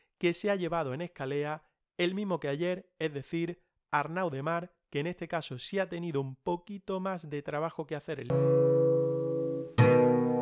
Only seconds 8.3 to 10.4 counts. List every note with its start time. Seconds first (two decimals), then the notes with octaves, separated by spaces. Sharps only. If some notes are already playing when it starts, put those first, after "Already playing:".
Already playing: C#3 E3
9.78 B2 D#3